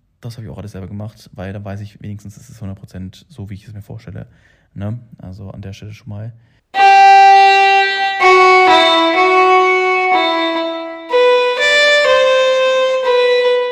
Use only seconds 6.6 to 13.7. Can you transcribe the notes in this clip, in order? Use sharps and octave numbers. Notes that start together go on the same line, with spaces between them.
G4
F#4
E4
F#4
E4
B4
D5
C5
B4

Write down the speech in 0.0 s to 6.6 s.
das habe ich auch alles selber gemacht, weil da weiß ich wenigstens, es ist 100% so, wie ich es mir vorstelle. Ne? Also an der Stelle schon mal.